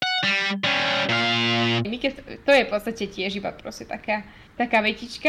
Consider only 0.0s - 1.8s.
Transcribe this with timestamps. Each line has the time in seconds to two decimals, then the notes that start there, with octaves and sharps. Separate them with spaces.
0.03 F#5
0.24 G3
0.64 G3 C#4
1.09 A#2 F5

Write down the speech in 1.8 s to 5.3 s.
my, keď, to je v podstate tiež iba proste taká, taká vetička,